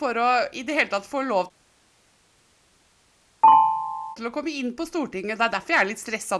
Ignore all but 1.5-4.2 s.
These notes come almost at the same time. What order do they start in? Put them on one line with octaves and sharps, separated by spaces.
A5 C6 G#5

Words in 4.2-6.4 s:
til å komme inn på Stortinget. Det er derfor jeg er litt stressa